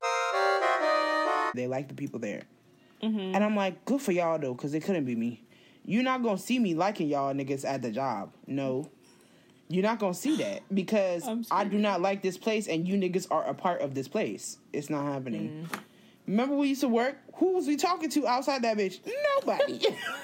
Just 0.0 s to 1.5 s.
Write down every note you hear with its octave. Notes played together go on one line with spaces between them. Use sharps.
A#4 C5 F5 D#6 E6
G4 C#5 D5 F5
F4 F#4 C5 D#5 E5 G5
D#4 D5 D#5
F4 F#4 A4 D#5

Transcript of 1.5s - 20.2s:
They like the people there. Mm-hmm. And I'm like, good for y'all though, because it couldn't be me. You're not gonna see me liking y'all niggas at the job. No. You're not gonna see that because I'm do not like this place and you niggas are a part of this place. It's not happening. Mm. Remember we used to work? Who was we talking to outside that bitch? Nobody.